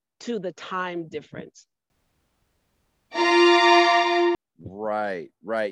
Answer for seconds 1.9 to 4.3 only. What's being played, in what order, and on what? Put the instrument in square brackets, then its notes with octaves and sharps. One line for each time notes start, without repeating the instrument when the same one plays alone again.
[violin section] F4 A#5 D6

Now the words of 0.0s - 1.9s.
to the time difference.